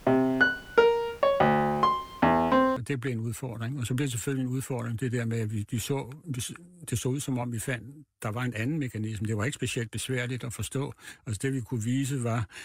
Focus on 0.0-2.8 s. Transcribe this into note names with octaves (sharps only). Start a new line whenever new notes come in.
C3
F#6
A#4
C#5
D2
C6
E2
C4